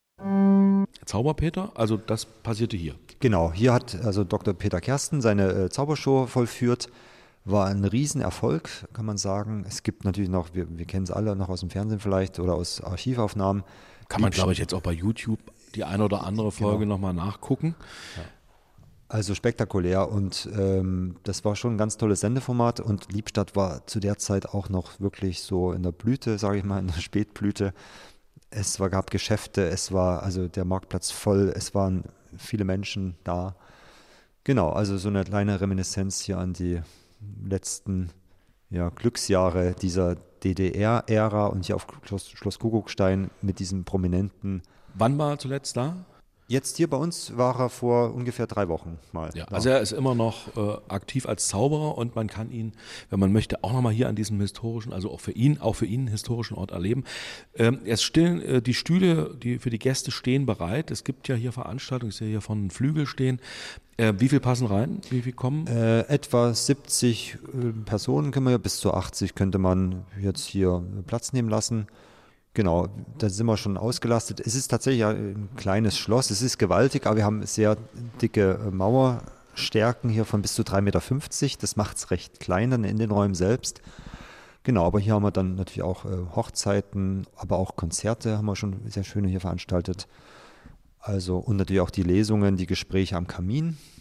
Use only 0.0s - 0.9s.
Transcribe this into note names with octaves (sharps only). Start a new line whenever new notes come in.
G3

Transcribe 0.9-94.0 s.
Zauberpeter. Also das passierte hier. Genau, hier hat also Dr. Peter Kersten seine äh, Zaubershow vollführt. War ein Riesenerfolg, kann man sagen. Es gibt natürlich noch, wir, wir kennen es alle noch aus dem Fernsehen vielleicht oder aus Archivaufnahmen. Kann man, glaube ich, jetzt auch bei YouTube die eine oder andere Folge Genau. nochmal nachgucken. Also spektakulär und ähm, das war schon ein ganz tolles Sendeformat und Liebstadt war zu der Zeit auch noch wirklich so in der Blüte, sage ich mal, in der Spätblüte. Es war, gab Geschäfte, es war also der Marktplatz voll, es waren viele Menschen da. Genau, also so eine kleine Reminiszenz hier an die letzten ja, Glücksjahre dieser DDR-Ära und hier auf Schloss, Schloss Kuckuckstein mit diesem prominenten. Wann war zuletzt da? Jetzt hier bei uns war er vor ungefähr drei Wochen mal. Ja, da. also er ist immer noch äh, aktiv als Zauberer und man kann ihn, wenn man möchte, auch nochmal hier an diesem historischen, also auch für ihn, auch für ihn historischen Ort erleben. Ähm, es stehen äh, die Stühle, die für die Gäste stehen bereit. Es gibt ja hier Veranstaltungen, ich sehe hier von Flügel stehen. Äh, wie viel passen rein? Wie viel kommen? Äh, etwa 70 äh, Personen können wir ja, bis zu 80 könnte man jetzt hier Platz nehmen lassen. Genau, da sind wir schon ausgelastet. Es ist tatsächlich ein kleines Schloss, es ist gewaltig, aber wir haben sehr dicke äh, Mauerstärken hier von bis zu 3,50 Meter. Das macht es recht klein dann in den Räumen selbst. Genau, aber hier haben wir dann natürlich auch äh, Hochzeiten, aber auch Konzerte haben wir schon sehr schöne hier veranstaltet. Also und natürlich auch die Lesungen, die Gespräche am Kamin.